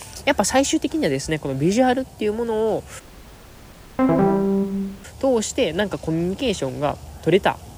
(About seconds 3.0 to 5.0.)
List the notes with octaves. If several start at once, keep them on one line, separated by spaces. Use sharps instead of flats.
C4
E3
G3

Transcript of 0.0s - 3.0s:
やっぱ最終的にはですねこのビジュアルっていうものを